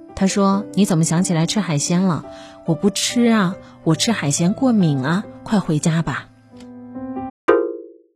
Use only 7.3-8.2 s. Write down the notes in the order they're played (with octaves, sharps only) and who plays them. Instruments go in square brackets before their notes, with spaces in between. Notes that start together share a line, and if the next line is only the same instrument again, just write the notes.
[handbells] E4 F4 G4 G#4 A#4 C5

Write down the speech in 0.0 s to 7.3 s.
他说：“你怎么想起来吃海鲜了？”我不吃啊，我吃海鲜过敏啊。快回家吧。